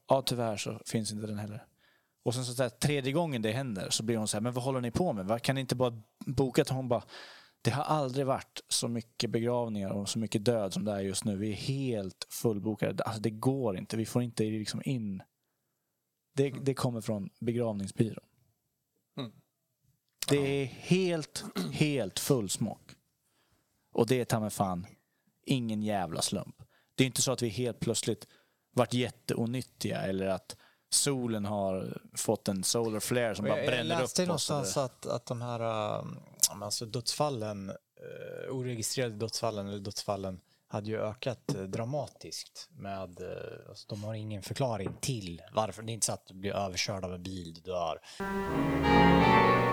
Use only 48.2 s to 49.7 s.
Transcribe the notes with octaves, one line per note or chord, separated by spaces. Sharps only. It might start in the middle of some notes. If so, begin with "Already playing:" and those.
Already playing: G3
D#2 C#3 E3
D2 C#3 F3 A#3 G#4 A#4
B2 F#3 A#3 D4 G4 A4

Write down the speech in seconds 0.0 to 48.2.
Ja tyvärr så finns inte den heller. Och sen så där, tredje gången det händer så blir hon så här, men vad håller ni på med? Kan ni inte bara boka? Hon bara, det har aldrig varit så mycket begravningar och så mycket död som det är just nu. Vi är helt fullbokade. Alltså det går inte. Vi får inte liksom in. Det, det kommer från begravningsbyrån. Det är helt, helt fullsmock. Och det är ta mig fan ingen jävla slump. Det är inte så att vi helt plötsligt varit jätteonyttiga eller att solen har fått en solar flare som bara jag, jag bränner läste upp oss. någonstans eller- att, att de här um, alltså dödsfallen, uh, oregistrerade dödsfallen, eller dödsfallen hade ju ökat eh, dramatiskt med, eh, alltså, de har ingen förklaring till varför. Det är inte så att du blir överkörd av en bil, du dör.